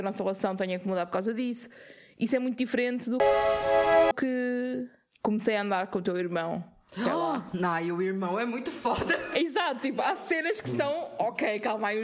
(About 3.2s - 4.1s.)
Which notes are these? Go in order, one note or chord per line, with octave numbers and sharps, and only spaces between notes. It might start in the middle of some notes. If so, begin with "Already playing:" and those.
Already playing: G#4 C#5 E5
E4 G#4 C#5 E5 G#5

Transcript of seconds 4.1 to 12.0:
que comecei a andar com o teu irmão. Sei lá. Não, e o irmão é muito foda. Exato, tipo, há cenas que são, ok, calma aí